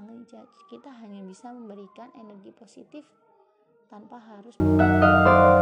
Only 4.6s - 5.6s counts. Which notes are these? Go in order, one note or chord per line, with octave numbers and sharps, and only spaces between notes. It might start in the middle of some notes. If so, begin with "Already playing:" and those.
Already playing: F#2 D#3
E5 F#5
D#5 F5
C5 D5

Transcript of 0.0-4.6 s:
ngejudge. Kita hanya bisa memberikan energi positif tanpa harus